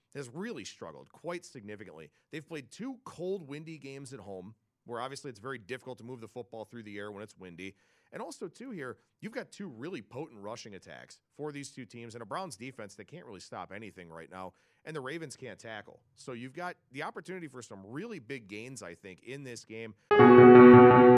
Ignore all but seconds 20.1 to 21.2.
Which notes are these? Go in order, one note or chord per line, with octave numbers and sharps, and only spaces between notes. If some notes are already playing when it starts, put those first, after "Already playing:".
G#4
B2 F#4
B2
B2
B2
B2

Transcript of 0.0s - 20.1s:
has really struggled quite significantly. They've played two cold, windy games at home where obviously it's very difficult to move the football through the air when it's windy. And also, too, here, you've got two really potent rushing attacks for these two teams and a Browns defense that can't really stop anything right now. And the Ravens can't tackle. So you've got the opportunity for some really big gains, I think, in this game.